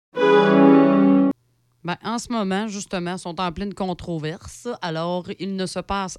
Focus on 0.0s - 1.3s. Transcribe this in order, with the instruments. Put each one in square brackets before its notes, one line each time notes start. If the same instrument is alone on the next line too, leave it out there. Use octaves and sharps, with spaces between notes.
[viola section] E3 G3 C#4 G#4 B4